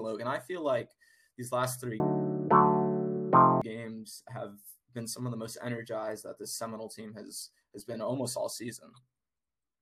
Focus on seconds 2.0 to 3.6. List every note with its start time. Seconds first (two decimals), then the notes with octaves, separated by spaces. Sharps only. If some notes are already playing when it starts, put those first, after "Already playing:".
Already playing: D3 F#3 A3 D#4
2.51 D3 F#3 A3
3.33 C3 F3 A3 D#4